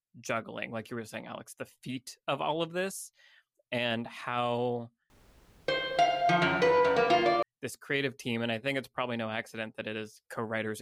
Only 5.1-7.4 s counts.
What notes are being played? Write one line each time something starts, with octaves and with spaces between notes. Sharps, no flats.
C5
F5
F3
F#2
B4
F#2
A#3
F4
D5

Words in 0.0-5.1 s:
juggling, like you were saying, Alex, the feat of all of this, and how